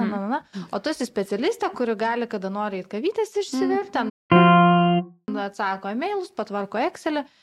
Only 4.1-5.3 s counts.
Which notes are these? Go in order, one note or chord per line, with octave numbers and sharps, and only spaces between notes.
F3 F4 F#4